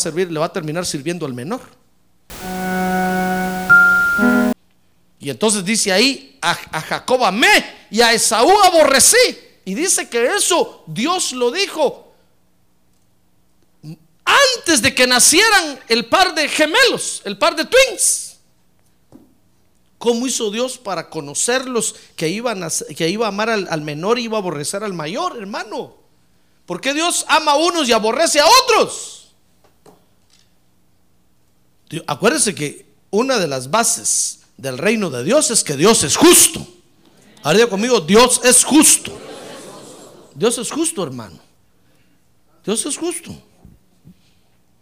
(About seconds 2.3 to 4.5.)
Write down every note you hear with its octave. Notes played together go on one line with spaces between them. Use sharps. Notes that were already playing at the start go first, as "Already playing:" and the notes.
F#3 F#5
F6
G#3 B3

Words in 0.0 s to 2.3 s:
servir, le va a terminar sirviendo al menor.